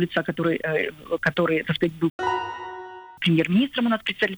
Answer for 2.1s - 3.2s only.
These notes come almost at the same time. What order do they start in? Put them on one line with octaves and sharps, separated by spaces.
F#4 B5 A#5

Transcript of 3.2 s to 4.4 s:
премьер-министром у нас, председатель